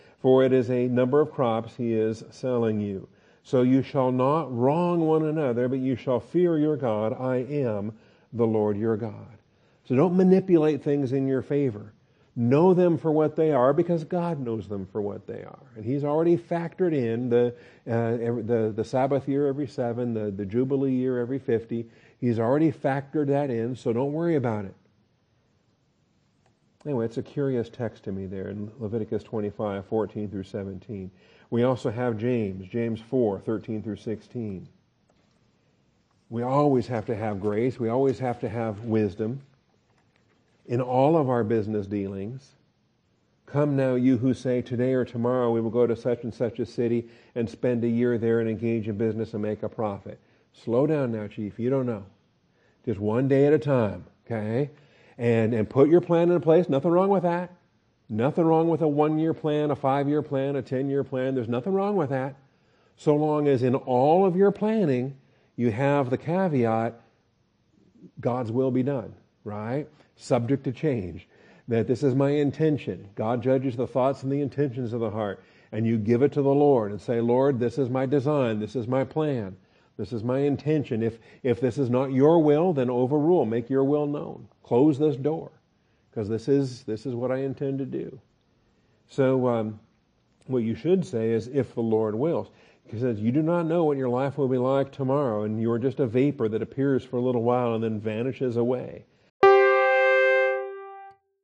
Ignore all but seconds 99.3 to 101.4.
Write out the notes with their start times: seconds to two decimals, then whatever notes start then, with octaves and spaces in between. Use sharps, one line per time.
99.43 G4 C5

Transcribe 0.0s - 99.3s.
for it is a number of crops he is selling you. So you shall not wrong one another, but you shall fear your God. I am the Lord your God. So don't manipulate things in your favor. know them for what they are because God knows them for what they are. And He's already factored in the, uh, the, the Sabbath year every seven, the, the Jubilee year every 50. He's already factored that in, so don't worry about it. Anyway, it's a curious text to me there in Leviticus 25, 14 through 17. We also have James, James 4, 13 through 16. We always have to have grace. We always have to have wisdom in all of our business dealings. Come now, you who say, Today or tomorrow we will go to such and such a city and spend a year there and engage in business and make a profit. Slow down now, Chief. You don't know. Just one day at a time, okay? And, and put your plan in place. Nothing wrong with that. Nothing wrong with a one year plan, a five year plan, a 10 year plan. There's nothing wrong with that. So long as in all of your planning, you have the caveat God's will be done, right? Subject to change. That this is my intention. God judges the thoughts and the intentions of the heart. And you give it to the Lord and say, Lord, this is my design. This is my plan. This is my intention. If, if this is not your will, then overrule. Make your will known. Close this door. Because this is, this is what I intend to do. So, um, what you should say is, if the Lord wills. He says, you do not know what your life will be like tomorrow, and you are just a vapor that appears for a little while and then vanishes away.